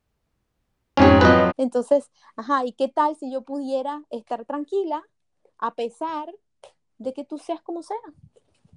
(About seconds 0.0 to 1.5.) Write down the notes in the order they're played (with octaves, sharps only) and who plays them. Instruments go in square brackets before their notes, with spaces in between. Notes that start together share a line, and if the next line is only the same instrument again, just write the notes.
[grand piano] F2 G#2 G4 [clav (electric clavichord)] C#4 C#5
[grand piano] F3 F#3 C4 [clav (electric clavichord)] B4 D#5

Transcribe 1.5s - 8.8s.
Entonces, ajá, ¿y qué tal si yo pudiera estar tranquila a pesar de que tú seas como sea?